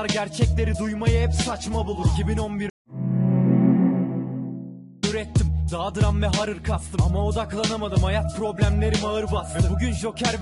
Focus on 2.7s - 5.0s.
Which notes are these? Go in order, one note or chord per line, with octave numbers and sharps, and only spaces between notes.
C3 E3 F#3 A3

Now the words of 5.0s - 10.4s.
ürettim. Daha dram ve harır kastım. Ama odaklanamadım. Hayat problemlerim ağır bastı. Ve bugün Joker